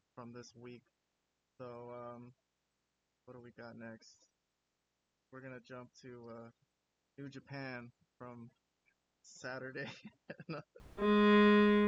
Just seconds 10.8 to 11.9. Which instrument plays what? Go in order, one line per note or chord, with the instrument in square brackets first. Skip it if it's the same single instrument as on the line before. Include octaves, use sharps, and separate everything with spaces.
[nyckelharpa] G#3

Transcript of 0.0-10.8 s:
from this week. So, um what do we got next? We're going to jump to uh New Japan from Saturday.